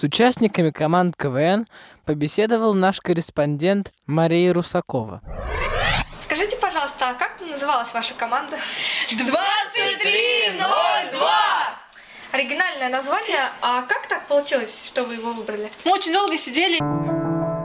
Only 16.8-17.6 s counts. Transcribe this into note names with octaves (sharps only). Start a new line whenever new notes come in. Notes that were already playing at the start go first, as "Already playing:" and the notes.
Already playing: D3
E3
E4
E3
E4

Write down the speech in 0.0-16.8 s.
участниками команд КВН побеседовал наш корреспондент Мария Русакова. А как называлась ваша команда? 2302! Оригинальное название, а как так получилось, что вы его выбрали? Мы очень долго сидели